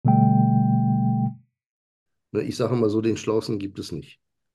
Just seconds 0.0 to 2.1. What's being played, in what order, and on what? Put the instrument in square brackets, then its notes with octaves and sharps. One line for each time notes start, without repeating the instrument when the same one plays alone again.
[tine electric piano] B2 D3 G3 A3 G5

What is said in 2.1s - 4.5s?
Ne, Ich sage immer so, den Schlausten gibt es nicht.